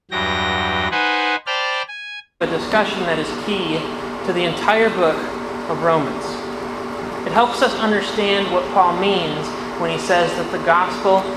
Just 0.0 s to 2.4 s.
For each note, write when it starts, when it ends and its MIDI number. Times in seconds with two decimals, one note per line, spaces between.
0.11 0.88 40
0.11 0.88 43
0.11 0.88 54
0.11 0.88 79
0.11 0.88 94
0.91 1.36 63
0.91 1.36 71
0.91 1.36 72
0.91 1.36 78
0.91 1.36 80
1.46 1.82 72
1.46 1.82 74
1.46 1.82 79
1.46 1.82 81
1.46 1.82 83
1.46 1.82 89
1.88 2.19 80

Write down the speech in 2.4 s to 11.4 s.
a discussion that is key to the entire book of Romans. It helps us understand what Paul means when he says that the gospel